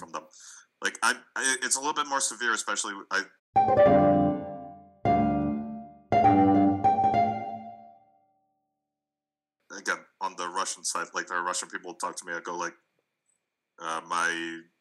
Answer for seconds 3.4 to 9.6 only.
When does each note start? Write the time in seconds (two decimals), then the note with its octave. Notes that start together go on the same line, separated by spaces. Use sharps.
3.56 G5
3.68 C5
3.77 D5
3.86 F2 D3 G3 C4 F5
5.05 D2 D3 G3 F5
6.12 F5
6.24 G2 G3 D4 G5
6.54 F5
6.84 G5
7.04 G5
7.14 F5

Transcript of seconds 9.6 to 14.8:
again on the Russian side. Like there are Russian people talk to me, I go like, uh, my